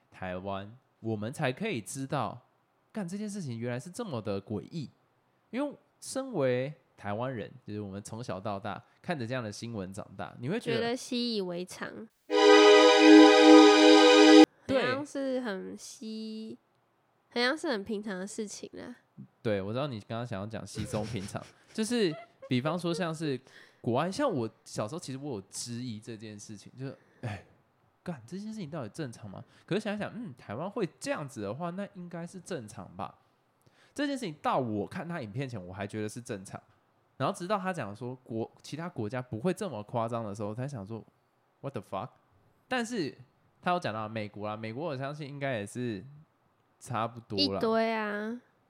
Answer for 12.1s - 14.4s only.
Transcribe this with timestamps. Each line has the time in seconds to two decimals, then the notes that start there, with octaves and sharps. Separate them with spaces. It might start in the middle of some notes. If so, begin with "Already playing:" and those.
12.28 D#4 G#4 B4 G5 B5 D#6